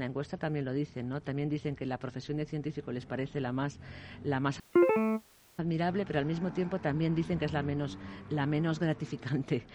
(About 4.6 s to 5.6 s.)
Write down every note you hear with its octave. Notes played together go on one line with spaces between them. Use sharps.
F4
C5
A4
A3